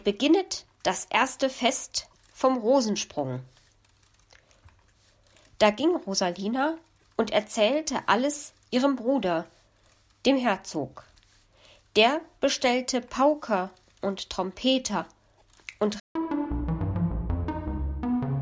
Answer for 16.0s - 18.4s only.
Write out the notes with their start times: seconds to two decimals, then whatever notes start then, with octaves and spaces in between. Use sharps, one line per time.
16.15 E4
16.31 D4
16.51 B1
16.68 E3
16.81 G2
16.96 F3
17.11 A#1
17.29 F2
17.48 D#4
17.67 C#2
18.03 B3
18.22 C#3